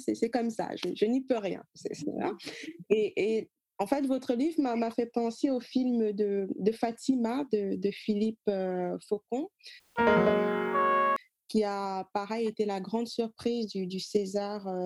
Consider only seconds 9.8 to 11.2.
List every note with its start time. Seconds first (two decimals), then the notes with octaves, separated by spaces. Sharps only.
9.97 A#3 A#4
10.07 G#3
10.16 F#3
10.26 G#3
10.74 C#5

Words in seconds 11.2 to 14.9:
qui a, pareil, été la grande surprise du, César